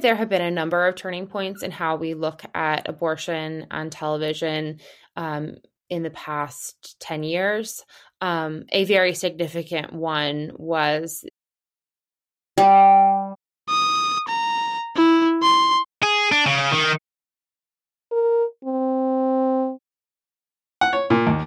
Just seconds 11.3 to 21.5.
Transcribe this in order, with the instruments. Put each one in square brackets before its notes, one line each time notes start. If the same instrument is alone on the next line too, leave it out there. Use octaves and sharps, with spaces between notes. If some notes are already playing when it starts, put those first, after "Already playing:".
[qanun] G3
[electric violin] D#6
A#5
E4
C6
[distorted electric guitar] G#4
D4
C#3
D#3
[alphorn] A#4
C4
[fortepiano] F#5
C#5
A#2
D#2